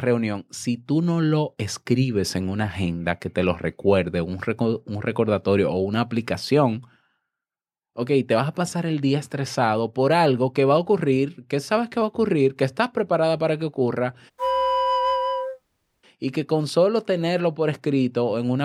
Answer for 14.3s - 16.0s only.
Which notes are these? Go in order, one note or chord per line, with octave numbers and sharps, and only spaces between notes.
C5 B5